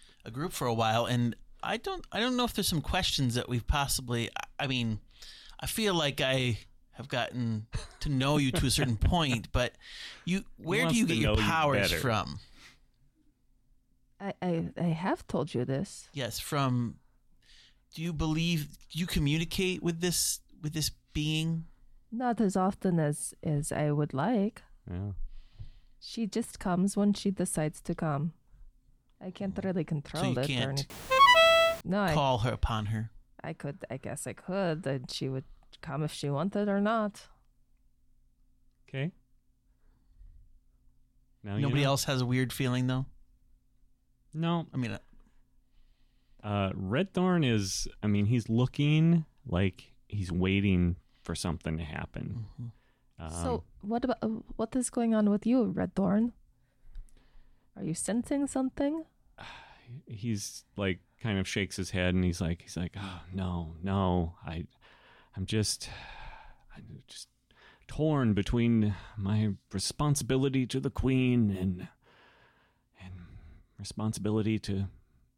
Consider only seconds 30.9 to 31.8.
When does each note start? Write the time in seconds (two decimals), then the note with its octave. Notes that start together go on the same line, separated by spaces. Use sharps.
31.11 C5
31.19 C#6
31.27 B5
31.35 E5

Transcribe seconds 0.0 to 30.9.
a group for a while, and I don't. I don't know if there's some questions that we've possibly. I- I mean, I feel like I have gotten to know you to a certain point, but you. Where do you get your know you powers from? I, I I have told you this. Yes, from. Do you believe? Do you communicate with this with this being? Not as often as as I would like. yeah. She just comes when she decides to come. I can't really control So you it can't anything.